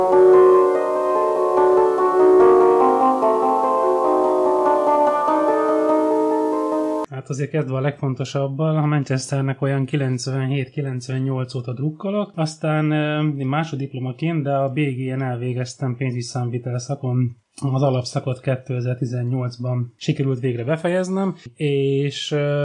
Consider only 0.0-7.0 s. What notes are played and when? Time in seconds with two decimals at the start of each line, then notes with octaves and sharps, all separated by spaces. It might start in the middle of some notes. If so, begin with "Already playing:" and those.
Already playing: F#3 A#3
0.12 D4
0.33 C5
0.53 C5
0.75 D#5
0.95 C5
1.15 A4
1.36 F#4
1.57 D4
1.77 A4
1.98 F#4
2.19 D#4
2.40 A#3
2.60 A#4
2.80 C4
3.01 C4
3.22 A3
3.42 C4
3.63 C5
3.83 F#4
4.04 D#4
4.24 D#4
4.45 D4
4.65 D4
4.87 D4
5.07 D4
5.28 D#4
5.48 A4
5.68 D#4
5.89 D#4
6.10 A4
6.31 A4
6.52 C5
6.72 D#4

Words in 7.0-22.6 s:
Hát azért kezdve a legfontosabbal, a Manchesternek olyan 97-98 óta drukkolok, aztán másodiplomaként, de a BGN elvégeztem pénzügyi számvitel szakon az alapszakot 2018-ban sikerült végre befejeznem, és